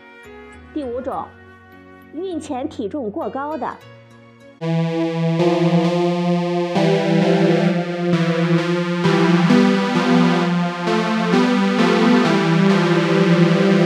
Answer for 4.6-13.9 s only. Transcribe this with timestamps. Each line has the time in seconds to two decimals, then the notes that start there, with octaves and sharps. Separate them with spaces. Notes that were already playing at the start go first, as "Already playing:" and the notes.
Already playing: E3
5.39 F3
5.84 F3
6.75 E3 G3
7.22 F3
8.13 E3
8.58 F3
9.04 E3 G3
9.50 G3 B3
9.95 F3
10.87 F3 A3
11.32 G3 B3
11.78 F3 A3
12.25 E3 G3
12.70 F3